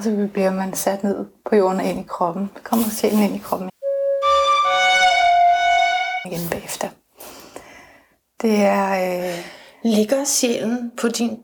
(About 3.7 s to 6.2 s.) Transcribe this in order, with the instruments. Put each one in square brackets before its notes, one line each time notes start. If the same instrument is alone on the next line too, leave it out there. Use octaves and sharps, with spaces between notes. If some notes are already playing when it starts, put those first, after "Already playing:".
[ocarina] C#5
[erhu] D6
F#5
[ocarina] F5
[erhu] F#5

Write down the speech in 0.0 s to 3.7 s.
så bliver man sat ned på jorden og ind i kroppen. Så kommer sjælen ind i kroppen